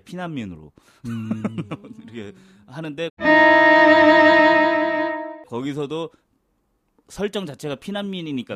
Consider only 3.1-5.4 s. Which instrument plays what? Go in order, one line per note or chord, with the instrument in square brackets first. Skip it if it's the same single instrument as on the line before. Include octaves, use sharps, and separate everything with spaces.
[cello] D#4 E4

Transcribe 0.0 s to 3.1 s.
피난민으로 음. 이렇게 하는데